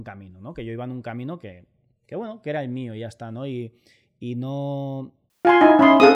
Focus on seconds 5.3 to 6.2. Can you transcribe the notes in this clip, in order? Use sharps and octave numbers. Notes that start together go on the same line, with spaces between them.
F4 F5 G#5 C6
D#4 E4 G#5
C#4 E5 B5 C6 D#6
C4 G#4 A4 F5 D#6